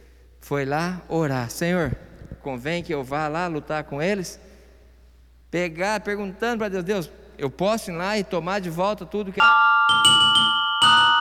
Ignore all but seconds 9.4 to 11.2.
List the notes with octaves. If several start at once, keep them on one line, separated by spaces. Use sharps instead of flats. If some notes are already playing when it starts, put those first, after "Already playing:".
Already playing: A5 D6 F6 F7
G7
F#7
F#7
G7
A#5 D#6 F#6 F#7
F#7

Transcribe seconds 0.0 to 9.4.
Foi lá orar. Senhor, convém que eu vá lá lutar com eles? Pegar, perguntando para Deus, Deus, eu posso ir lá e tomar de volta tudo que